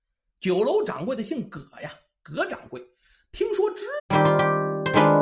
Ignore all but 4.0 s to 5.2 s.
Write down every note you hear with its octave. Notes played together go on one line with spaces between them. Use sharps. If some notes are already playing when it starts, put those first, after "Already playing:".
D#3 G3 C4 F4 G4
F4
G4
C5
D#3 G#3 D4 F4 B4